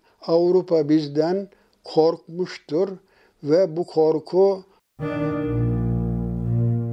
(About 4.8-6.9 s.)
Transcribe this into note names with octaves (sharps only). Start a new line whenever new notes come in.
D#3 D4
A#1
A#2